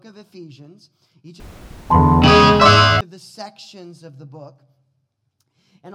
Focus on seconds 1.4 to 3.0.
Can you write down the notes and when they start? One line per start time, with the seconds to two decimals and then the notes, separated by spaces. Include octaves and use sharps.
1.90 E2 D3 A5 B5 C6
2.24 C#3 G#3 G#4 G5 F#7
2.61 G#2 D5 E5 F#5 C6 D6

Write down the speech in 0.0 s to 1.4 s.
of Ephesians, each